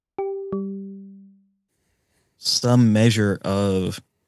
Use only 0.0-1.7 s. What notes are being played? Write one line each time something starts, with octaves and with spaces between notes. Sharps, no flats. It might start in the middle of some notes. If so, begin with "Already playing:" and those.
G4
G3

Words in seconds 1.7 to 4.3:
some measure of,